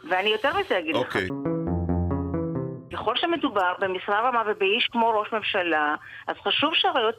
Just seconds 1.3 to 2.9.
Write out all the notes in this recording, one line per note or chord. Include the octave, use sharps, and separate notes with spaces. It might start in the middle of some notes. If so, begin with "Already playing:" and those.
Already playing: C#3
E3
F2
F2
C#3
E3
C3